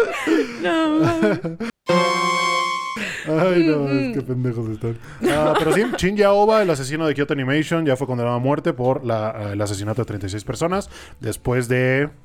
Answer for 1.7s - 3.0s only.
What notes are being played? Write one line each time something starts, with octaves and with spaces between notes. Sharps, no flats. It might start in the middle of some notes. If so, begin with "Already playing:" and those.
F3 F#3 C5 C6 C#6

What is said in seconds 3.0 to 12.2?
Ay, no, es que pendejos están. Ah, pero sí, Shinya Oba, el asesino de Kyoto Animation, ya fue condenado a muerte por la, el asesinato de 36 personas después de